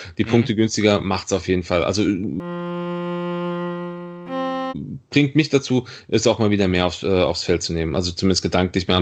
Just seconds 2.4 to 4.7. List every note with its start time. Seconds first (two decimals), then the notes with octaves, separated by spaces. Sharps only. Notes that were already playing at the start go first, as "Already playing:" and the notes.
Already playing: F3
4.29 C4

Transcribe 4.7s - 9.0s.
bringt mich dazu, es auch mal wieder mehr aufs, äh, aufs Feld zu nehmen. Also zumindest gedanklich mehr ja.